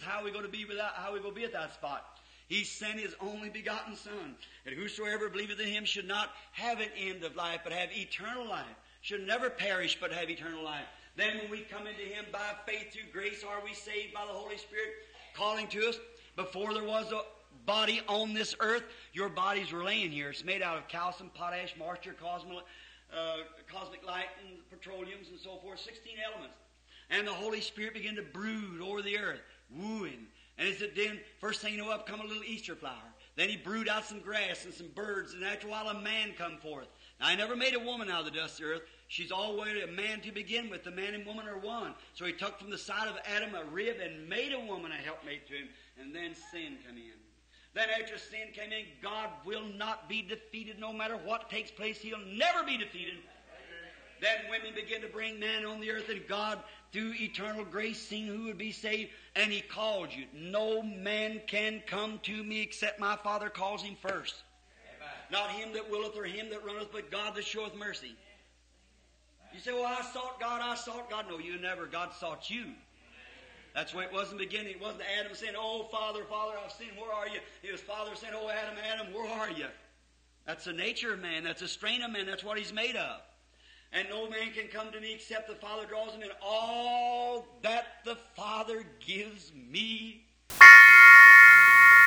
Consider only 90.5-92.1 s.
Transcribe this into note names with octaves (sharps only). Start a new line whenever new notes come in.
C#6 F6 A6 A#6 C7 C#7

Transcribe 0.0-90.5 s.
how are we going to be without, how are we going to be without spot? He sent His only begotten Son, that whosoever believeth in Him should not have an end of life, but have eternal life. Should never perish, but have eternal life. Then when we come into Him by faith through grace, are we saved by the Holy Spirit calling to us? Before there was a body on this earth, your bodies were laying here. It's made out of calcium, potash, moisture, cosmic, uh, cosmic light, and petroleums and so forth, 16 elements. And the Holy Spirit began to brood over the earth, wooing. And as it did, first thing you know, up come a little Easter flower. Then he brewed out some grass and some birds, and after a while a man come forth. I never made a woman out of the dust of the earth. She's always a man to begin with. The man and woman are one. So he took from the side of Adam a rib and made a woman a helpmate to him. And then sin came in. Then after sin came in, God will not be defeated no matter what takes place. He'll never be defeated. Then women begin to bring man on the earth, and God, through eternal grace, seen who would be saved, and He called you. No man can come to me except my Father calls him first. Not him that willeth or him that runneth, but God that showeth mercy. You say, well, I sought God, I sought God. No, you never. God sought you. That's way it was in the beginning. It wasn't Adam saying, oh, Father, Father, I've sinned. Where are you? It was Father saying, oh, Adam, Adam, where are you? That's the nature of man. That's the strain of man. That's what he's made of. And no man can come to me except the Father draws him in. All that the Father gives me.